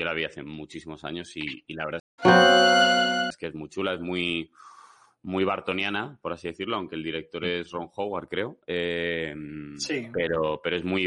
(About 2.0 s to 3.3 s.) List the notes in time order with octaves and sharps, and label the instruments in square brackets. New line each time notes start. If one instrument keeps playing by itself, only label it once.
[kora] F#3 B3 C4 [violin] F5 F#6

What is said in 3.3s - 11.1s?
es que es muy chula, es muy, muy bartoniana, por así decirlo, aunque el director es Ron Howard, creo. Eh, Sí. Pero, pero es muy